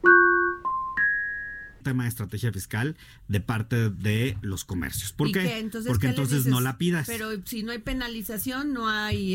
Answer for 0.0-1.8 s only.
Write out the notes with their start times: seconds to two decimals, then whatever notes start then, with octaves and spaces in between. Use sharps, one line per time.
0.04 F4 C#6 F#6 G6
0.65 C6
0.97 G#6 A#6